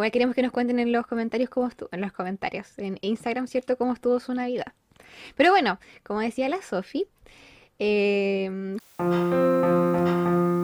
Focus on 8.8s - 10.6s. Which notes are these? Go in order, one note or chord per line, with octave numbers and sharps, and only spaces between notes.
F3
C4
F3
F3
F3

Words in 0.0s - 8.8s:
igual queremos que nos cuenten en los comentarios cómo estuvo, en los comentarios, en Instagram, ¿cierto? Cómo estuvo su Navidad. Pero bueno, como decía la Sofi, eh,